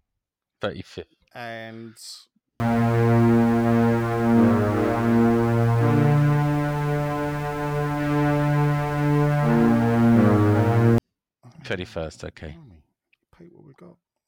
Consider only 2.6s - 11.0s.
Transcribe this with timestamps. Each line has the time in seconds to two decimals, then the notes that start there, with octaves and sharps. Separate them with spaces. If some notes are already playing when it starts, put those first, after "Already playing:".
Already playing: A#2
2.89 A#2
3.62 A#2
4.34 G#2
4.71 A#2
5.80 D3
7.97 D3
9.41 A#2
9.78 A#2
10.14 G#2
10.51 A#2